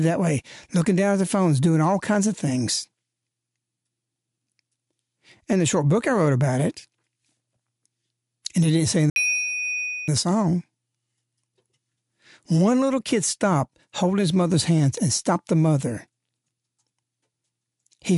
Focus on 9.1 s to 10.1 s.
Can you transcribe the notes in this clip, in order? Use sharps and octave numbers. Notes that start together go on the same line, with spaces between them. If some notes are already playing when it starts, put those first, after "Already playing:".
D#7